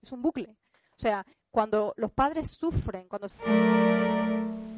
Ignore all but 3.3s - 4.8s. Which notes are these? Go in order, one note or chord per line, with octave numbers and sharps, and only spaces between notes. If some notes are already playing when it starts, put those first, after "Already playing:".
F#3 A3 A#4 D5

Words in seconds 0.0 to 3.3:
es un bucle. O sea, cuando los padres sufren, cuando